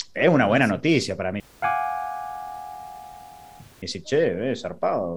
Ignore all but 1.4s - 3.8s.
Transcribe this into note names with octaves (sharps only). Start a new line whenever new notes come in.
F5 F#5 G#5 D6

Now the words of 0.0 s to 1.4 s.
Es una buena noticia para mí.